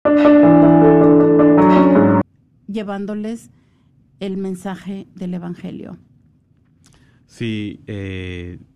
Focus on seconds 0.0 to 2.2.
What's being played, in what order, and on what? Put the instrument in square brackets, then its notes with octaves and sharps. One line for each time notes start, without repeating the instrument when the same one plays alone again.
[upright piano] D4
D4
E3
E3
A4
D4
D4
D4
F#3
C#4
G#2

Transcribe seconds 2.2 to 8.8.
llevándoles el mensaje del Evangelio. Sí, eh,